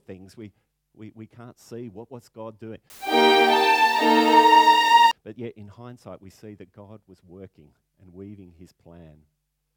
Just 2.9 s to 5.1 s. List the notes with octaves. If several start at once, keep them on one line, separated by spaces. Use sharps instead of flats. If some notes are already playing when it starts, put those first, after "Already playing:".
A#3 D#4 G4 G5
A5
A#3 D#4 A4 A#5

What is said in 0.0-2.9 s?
things, we, we, we can't see what, what's God doing.